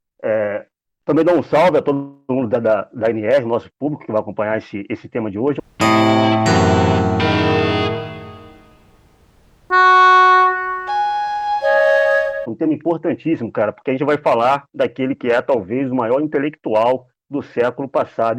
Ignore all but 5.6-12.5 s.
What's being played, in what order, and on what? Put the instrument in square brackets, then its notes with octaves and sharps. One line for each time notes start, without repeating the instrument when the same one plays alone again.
[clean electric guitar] A2 [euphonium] C3 [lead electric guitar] E4 [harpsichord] D#5
[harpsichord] F#2 A#5 [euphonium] C3 [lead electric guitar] E3
[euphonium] D#3 [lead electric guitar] G#4 B5
[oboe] F#4
[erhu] G#5
[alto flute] C#5 [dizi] D#5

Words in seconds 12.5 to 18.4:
É um tema importantíssimo, cara, porque a gente vai falar daquele que é talvez o maior intelectual do século passado.